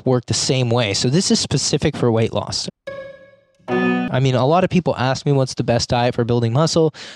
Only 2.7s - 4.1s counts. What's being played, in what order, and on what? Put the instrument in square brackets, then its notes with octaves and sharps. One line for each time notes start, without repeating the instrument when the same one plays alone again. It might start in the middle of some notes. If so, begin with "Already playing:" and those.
[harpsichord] C#5
[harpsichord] B2 F#3 [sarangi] B3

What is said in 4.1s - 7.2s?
I mean, a lot of people ask me what's the best diet for building muscle.